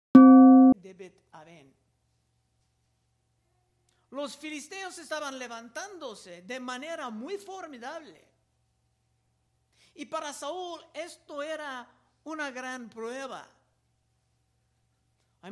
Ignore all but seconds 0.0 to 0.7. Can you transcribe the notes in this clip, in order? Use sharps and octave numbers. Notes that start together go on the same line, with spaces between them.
C4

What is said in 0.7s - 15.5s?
de Bet-Aben. Los filisteos estaban levantándose de manera muy formidable. Y para Saúl esto era una gran prueba. Hay